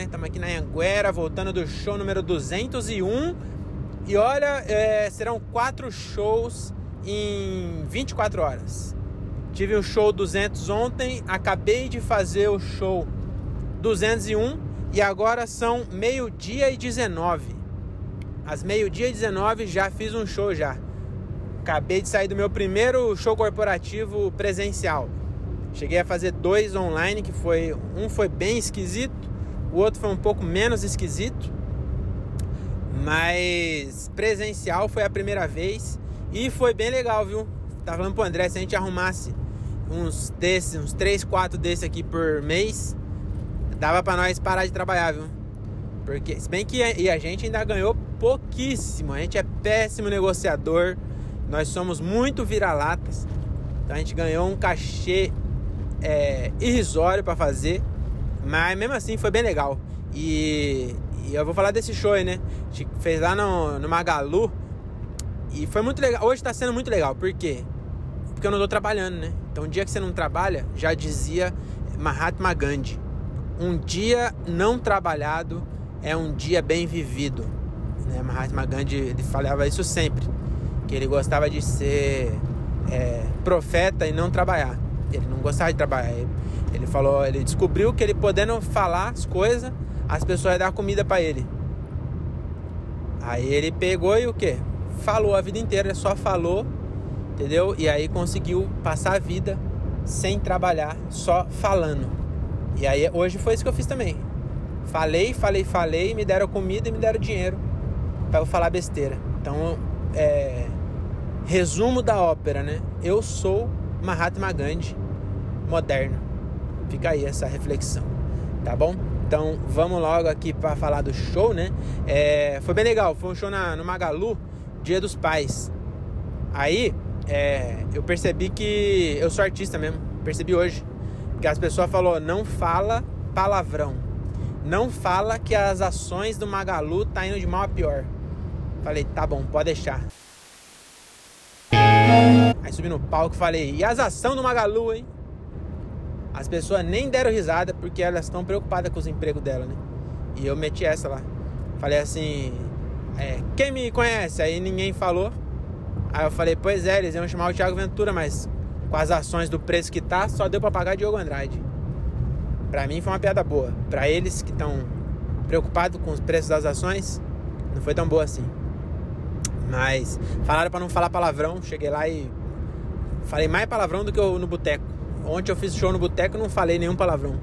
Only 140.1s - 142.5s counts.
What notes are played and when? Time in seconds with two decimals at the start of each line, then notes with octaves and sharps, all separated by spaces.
141.72 A2 G#4
142.04 B3 A#4 F5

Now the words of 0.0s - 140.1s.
Estamos aqui na Anhanguera, voltando do show número 201. E olha, é, serão quatro shows em 24 horas. Tive o show 200 ontem, acabei de fazer o show 201 e agora são meio-dia e 19. Às meio-dia e 19 já fiz um show já. Acabei de sair do meu primeiro show corporativo presencial. Cheguei a fazer dois online, que foi um foi bem esquisito, o outro foi um pouco menos esquisito. Mas presencial foi a primeira vez e foi bem legal, viu? Tava falando pro André, se a gente arrumasse uns desses, uns 3, 4 desses aqui por mês, dava para nós parar de trabalhar, viu? Porque, se bem que e a gente ainda ganhou pouquíssimo, a gente é péssimo negociador, nós somos muito vira-latas, então a gente ganhou um cachê é, irrisório para fazer, mas mesmo assim foi bem legal. E, e, eu vou falar desse show aí, né? A gente fez lá no, no Magalu e foi muito legal. Hoje tá sendo muito legal, por quê? Porque eu não tô trabalhando, né? Então, um dia que você não trabalha, já dizia Mahatma Gandhi: um dia não trabalhado é um dia bem vivido. Né? Mahatma Gandhi ele falava isso sempre, que ele gostava de ser é, profeta e não trabalhar. Ele não gostava de trabalhar. Ele falou, ele descobriu que ele podendo falar as coisas, as pessoas dar comida para ele. Aí ele pegou e o que? Falou a vida inteira, só falou entendeu? E aí conseguiu passar a vida sem trabalhar, só falando. E aí hoje foi isso que eu fiz também. Falei, falei, falei, me deram comida e me deram dinheiro para eu falar besteira. Então, é, resumo da ópera, né? Eu sou Mahatma Gandhi moderno. Fica aí essa reflexão, tá bom? Então vamos logo aqui para falar do show, né? É, foi bem legal, foi um show na, no Magalu, Dia dos Pais. Aí é, eu percebi que eu sou artista mesmo. Percebi hoje. Porque as pessoas falaram, não fala palavrão. Não fala que as ações do Magalu tá indo de mal a pior. Falei, tá bom, pode deixar.